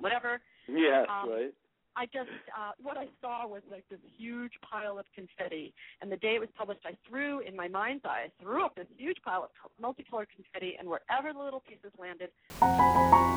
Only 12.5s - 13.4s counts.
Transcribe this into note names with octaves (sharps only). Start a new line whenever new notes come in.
F2 F#5 A#5
F2 G#5 B5
F2 G#5 B5
F3 A#5 C#6